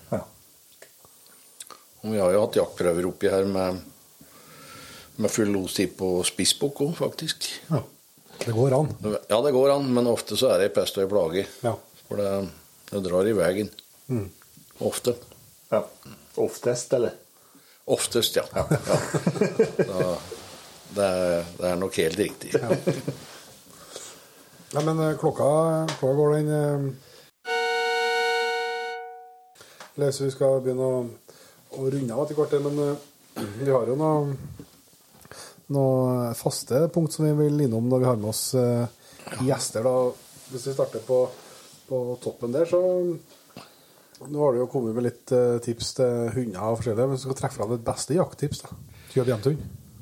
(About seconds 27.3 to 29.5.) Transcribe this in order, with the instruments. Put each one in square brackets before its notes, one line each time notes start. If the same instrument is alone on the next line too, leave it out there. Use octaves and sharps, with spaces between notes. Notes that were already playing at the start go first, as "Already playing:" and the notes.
[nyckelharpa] A#4 F#5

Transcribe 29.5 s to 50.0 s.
Leser vi skal begynne å, å runde av etter hvert, men eh, vi har jo noen noe faste punkt som vi vil innom når vi har med oss eh, gjester. da. Hvis vi starter på, på toppen der, så Nå har du jo kommet med litt eh, tips til hunder og forskjellige, men du skal trekke fram ditt beste jakttips, da. Kjøp hjem til hund.